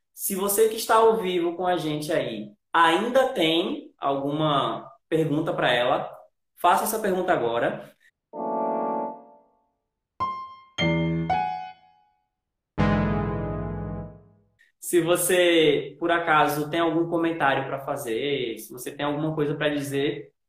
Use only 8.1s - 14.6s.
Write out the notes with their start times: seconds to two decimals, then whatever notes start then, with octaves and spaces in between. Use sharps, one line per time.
8.34 E3 F#3 A3 A#3 C#4 D4
10.20 C6
10.78 E2 E3 D5 C7 G7
11.30 F#5 G#5
12.78 A#1 G#2 D3 E3 G#3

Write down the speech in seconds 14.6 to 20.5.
Se você, por acaso, tem algum comentário para fazer, se você tem alguma coisa para dizer,